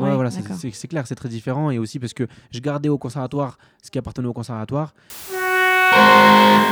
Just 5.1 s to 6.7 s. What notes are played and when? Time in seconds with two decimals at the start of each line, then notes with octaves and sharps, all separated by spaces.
5.29 F#4
5.92 G#3 A#4 C5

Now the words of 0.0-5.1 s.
Ouais, voilà, c'est clair, c'est très différent. Et aussi parce que je gardais au conservatoire ce qui appartenait au conservatoire.